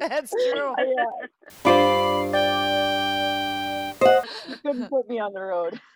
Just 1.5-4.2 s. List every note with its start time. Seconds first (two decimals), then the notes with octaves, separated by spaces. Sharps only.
1.65 G2 D4 F4 C5 B5 D6 C7
2.33 D5 G5
4.01 C5 D#5 F#5